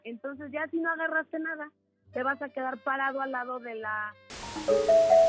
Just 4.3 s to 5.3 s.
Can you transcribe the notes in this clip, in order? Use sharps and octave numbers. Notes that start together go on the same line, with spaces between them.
A#5
D#4
D4 G#4 A4 C#5
E5
E5 F#5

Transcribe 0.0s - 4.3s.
Entonces ya si no agarraste nada, te vas a quedar parado al lado de la